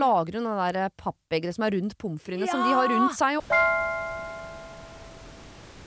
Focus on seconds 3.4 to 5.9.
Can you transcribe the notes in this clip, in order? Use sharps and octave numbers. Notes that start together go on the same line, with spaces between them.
D5 E5 G#5 C6 F6 C7